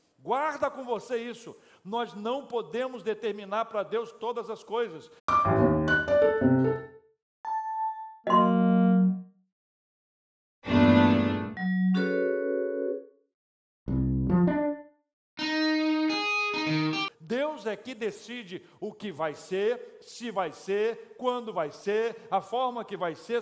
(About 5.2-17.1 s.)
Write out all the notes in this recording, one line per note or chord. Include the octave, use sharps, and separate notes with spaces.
D6
A1
D#2
F#6
D5
A4
C3
A4
A5
F#3 A#3 D#5 C6
E2 G2 A#2 A3 B3 D4
F#3
C#4 F#4 G#4 A4 B4 C#5
C2
F3
D4
D#4
G#4
D#4
D#3
G4